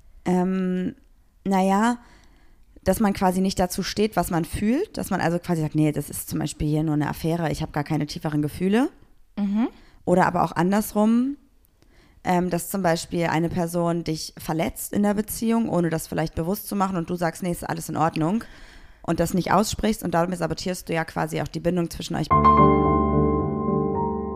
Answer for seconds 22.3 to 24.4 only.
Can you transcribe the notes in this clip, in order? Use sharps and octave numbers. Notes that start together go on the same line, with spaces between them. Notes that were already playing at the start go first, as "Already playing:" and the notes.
D2 C6
C6
D3 G3 C6
D2
D3 G3
D2
D3 G3
D2 A#5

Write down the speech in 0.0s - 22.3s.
Ähm, naja, dass man quasi nicht dazu steht, was man fühlt, dass man also quasi sagt, nee, das ist zum Beispiel hier nur eine Affäre, ich habe gar keine tieferen Gefühle. Mhm. Oder aber auch andersrum, ähm, dass zum Beispiel eine Person dich verletzt in der Beziehung, ohne das vielleicht bewusst zu machen und du sagst, nee, ist alles in Ordnung und das nicht aussprichst und damit sabotierst du ja quasi auch die Bindung zwischen euch